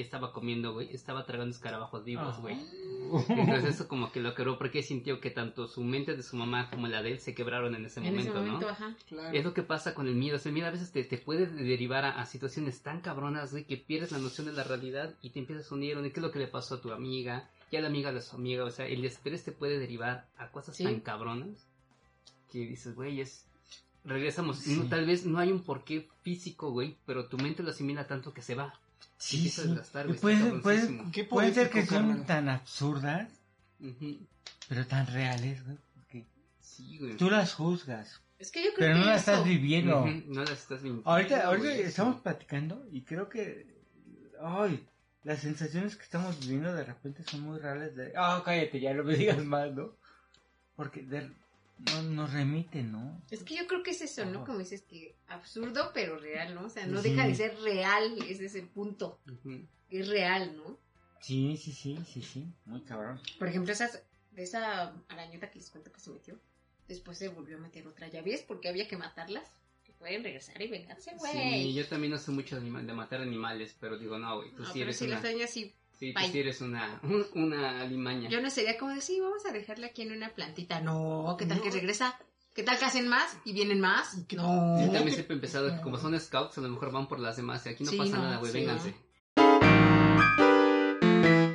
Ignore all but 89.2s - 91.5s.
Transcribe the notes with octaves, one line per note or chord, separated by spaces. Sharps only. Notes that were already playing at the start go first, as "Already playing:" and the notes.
C#4 D#4 G#4 A4 F5 B5
A1 D#3 F#3 D#4 D7
D6 D#6 G6 G#6 D7
D4 G4 A#4 B4
F3 A3
E3 E4 B6